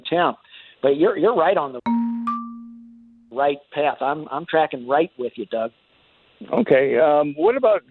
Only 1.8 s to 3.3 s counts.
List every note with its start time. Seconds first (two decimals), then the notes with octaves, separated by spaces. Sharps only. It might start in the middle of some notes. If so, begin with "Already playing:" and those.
1.86 A#3
2.27 D6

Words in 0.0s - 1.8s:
mm-hmm. temp. But you're you're right on the